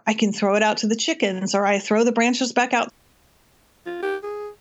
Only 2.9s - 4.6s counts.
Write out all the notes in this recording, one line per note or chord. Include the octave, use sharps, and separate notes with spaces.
F4
G4
G#4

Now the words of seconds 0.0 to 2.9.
I can throw it out to the chickens, or I throw the branches back out